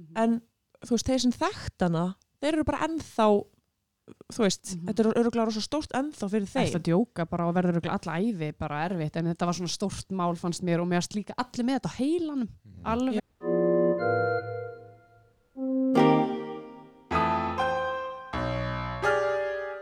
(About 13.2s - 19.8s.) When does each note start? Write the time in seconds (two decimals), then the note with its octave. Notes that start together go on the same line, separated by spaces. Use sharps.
13.43 F3 B3 E4 F4 G#4 D5
14.00 A2 A#4 B4 F5 F6
15.57 C4
15.95 D#3 A#3 G4 A#4
17.11 F2 E3 A3 A5 D#6
17.58 C5 G5 G6
18.33 B1
19.02 G4 G#4 D5 F6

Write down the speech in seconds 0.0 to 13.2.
en, þú veist, þeir sem þekkt hana þeir eru bara ennþá þú veist, þetta er öruglega rosa stórt ennþá fyrir Það þeim. að djóka bara og verður örugglega alla æfi bara erfitt? En þetta var svona stórt mál fannst mér og mér varst líka allir með þetta á heilanum alveg.